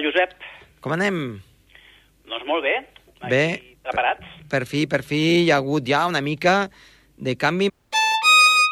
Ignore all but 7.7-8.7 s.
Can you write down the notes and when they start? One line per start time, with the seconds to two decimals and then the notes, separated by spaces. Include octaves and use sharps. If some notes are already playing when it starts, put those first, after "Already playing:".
7.93 A5
8.24 D#6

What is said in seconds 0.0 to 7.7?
Josep. Com anem? Doncs molt bé. Aquí Bé. Preparats? Per fi, per fi, hi ha hagut ja una mica de canvi